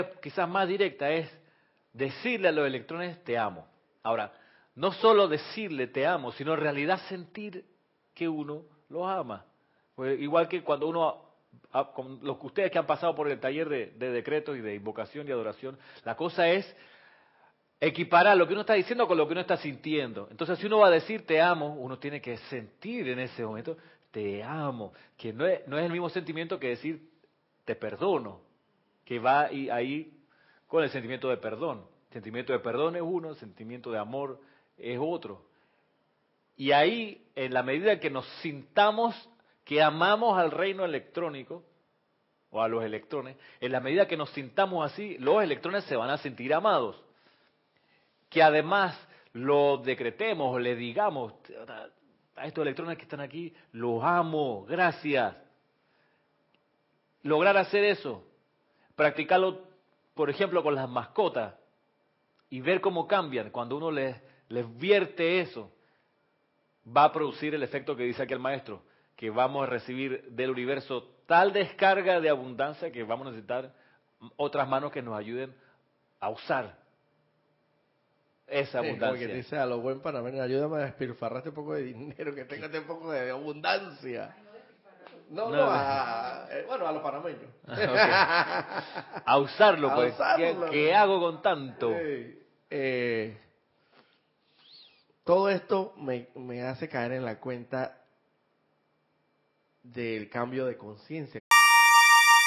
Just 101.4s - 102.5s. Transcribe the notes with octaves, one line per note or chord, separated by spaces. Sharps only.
A#5 D6